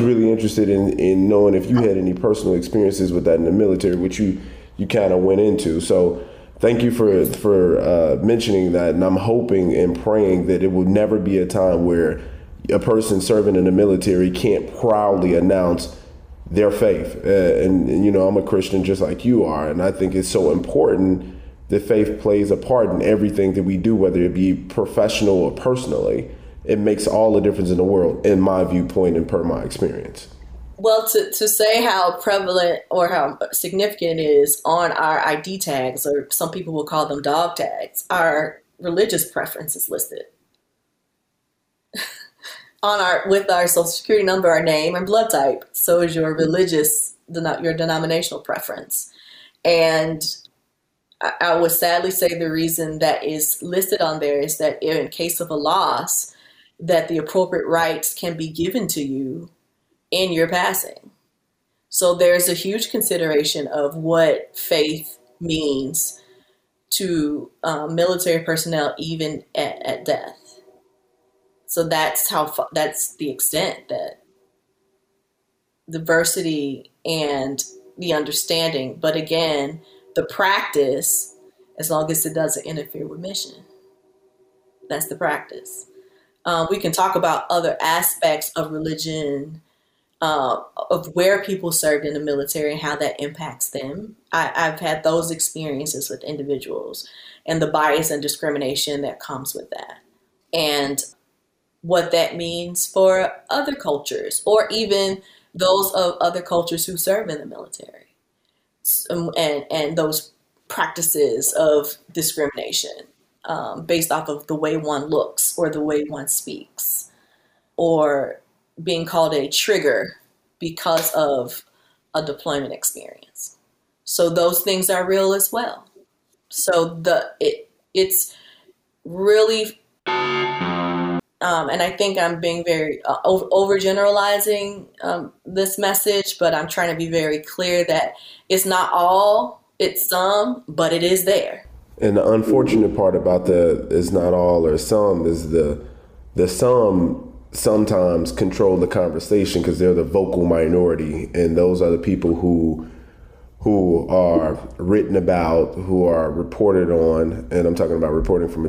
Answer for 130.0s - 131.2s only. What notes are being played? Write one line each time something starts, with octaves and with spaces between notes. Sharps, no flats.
F#4 A5
F2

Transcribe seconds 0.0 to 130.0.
really interested in in knowing if you had any personal experiences with that in the military, which you you kind of went into. So thank you for for uh, mentioning that, and I'm hoping and praying that it will never be a time where a person serving in the military can't proudly announce their faith. Uh, and, and you know, I'm a Christian just like you are, and I think it's so important that faith plays a part in everything that we do, whether it be professional or personally. It makes all the difference in the world, in my viewpoint and per my experience. Well, to, to say how prevalent or how significant it is on our ID tags, or some people will call them dog tags, our religious preference is listed. on our with our social security number, our name and blood type. So is your religious, your denominational preference, and I would sadly say the reason that is listed on there is that in case of a loss, that the appropriate rites can be given to you in your passing. So there's a huge consideration of what faith means to um, military personnel, even at, at, death. So that's how that's the extent that diversity and the understanding. But again, the practice as long as it doesn't interfere with mission. That's the practice. Um, we can talk about other aspects of religion, uh, of where people served in the military and how that impacts them. I, I've had those experiences with individuals and the bias and discrimination that comes with that. And what that means for other cultures or even those of other cultures who serve in the military and and those practices of discrimination um, based off of the way one looks or the way one speaks, or being called a trigger because of a deployment experience. So those things are real as well. So the it it's really